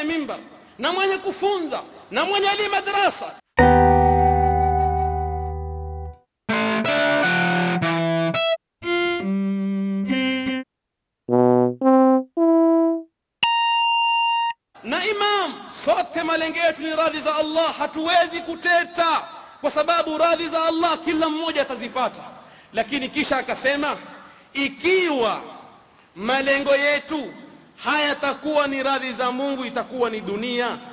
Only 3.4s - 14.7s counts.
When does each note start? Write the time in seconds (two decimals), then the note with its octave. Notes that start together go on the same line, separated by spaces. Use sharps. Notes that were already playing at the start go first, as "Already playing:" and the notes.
3.59 D#2 B3 G4 F#5 A#5
6.50 A3 C6
6.86 D4 E5
7.23 F3 F#5
7.82 E3
8.34 E5
8.84 F4
9.24 G3
10.06 C4
11.30 B2
11.82 C4
12.38 E4
13.44 A#5